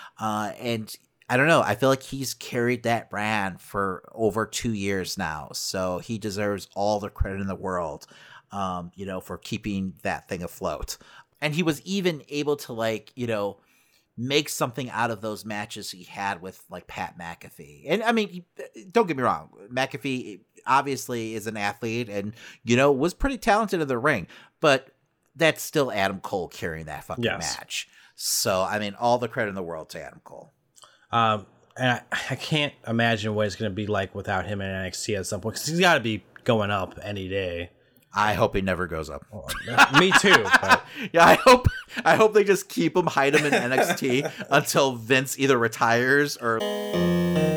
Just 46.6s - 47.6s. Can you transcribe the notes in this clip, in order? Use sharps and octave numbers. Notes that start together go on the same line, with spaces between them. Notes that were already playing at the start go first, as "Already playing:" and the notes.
Already playing: G#3 B3
F2
D#3